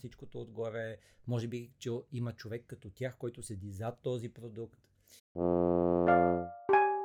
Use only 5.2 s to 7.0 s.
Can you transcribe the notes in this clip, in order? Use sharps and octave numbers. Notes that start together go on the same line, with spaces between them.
F2
D5 F5
G4 G#5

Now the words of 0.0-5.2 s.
всичкото отгоре, може би, че има човек като тях, който седи зад този продукт.